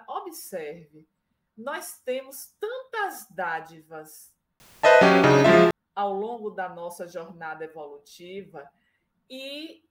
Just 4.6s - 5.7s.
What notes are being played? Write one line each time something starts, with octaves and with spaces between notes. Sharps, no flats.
B4 C5 D#5 E5 A5
F#3 C#4 G4
C#3 D4 D#4
F3 F#3 G#3 F4 E5